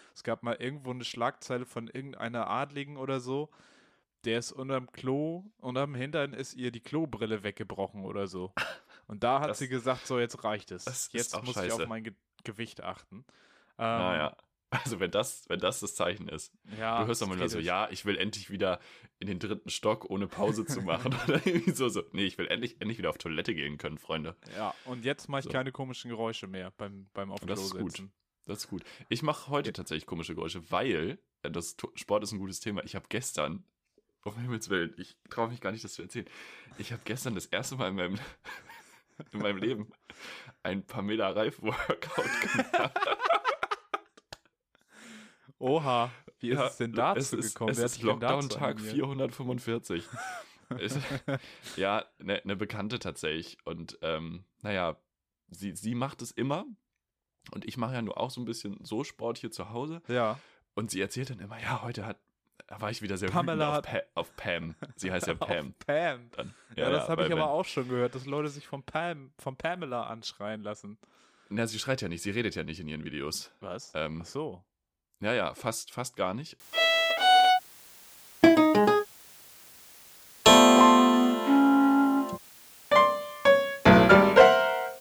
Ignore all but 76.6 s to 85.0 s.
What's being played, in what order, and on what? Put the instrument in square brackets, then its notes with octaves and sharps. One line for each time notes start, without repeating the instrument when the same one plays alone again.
[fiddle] E5
F#5
[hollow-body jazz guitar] E4
D#4
G#3
G#4
[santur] G3 F4 C5 [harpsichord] A3 [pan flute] B3
[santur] C5 A5 C6
[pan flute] C#4
[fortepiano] D5 C6
C#5
B1 A2
G#1 G3 D5 F6
A#4 C5 E5 F#5